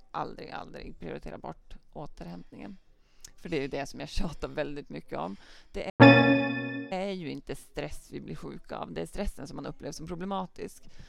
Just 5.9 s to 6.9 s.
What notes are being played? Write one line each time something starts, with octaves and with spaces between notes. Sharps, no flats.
B2 A#3 C#4 A6 D#7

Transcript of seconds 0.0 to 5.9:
aldrig, aldrig prioritera bort återhämtningen. För det är ju det som jag tjatar väldigt mycket om. Det